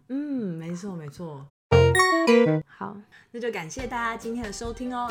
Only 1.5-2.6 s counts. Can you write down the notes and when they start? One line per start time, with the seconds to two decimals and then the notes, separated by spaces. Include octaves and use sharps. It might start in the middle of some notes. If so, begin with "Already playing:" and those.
1.72 F2 C3 A#4
1.95 F#4 C#6 A#6
2.12 E4
2.27 A#3 B4
2.46 D#3